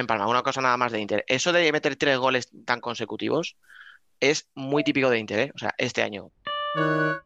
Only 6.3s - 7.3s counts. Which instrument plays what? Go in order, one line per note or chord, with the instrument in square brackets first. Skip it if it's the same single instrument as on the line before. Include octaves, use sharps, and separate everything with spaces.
[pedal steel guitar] D5
[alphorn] D#3 [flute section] E4 F#6 [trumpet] C#5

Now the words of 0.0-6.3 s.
en Palma, una cosa nada más de Inter. Eso de meter tres goles tan consecutivos es muy típico de Inter, ¿eh? O sea, este año.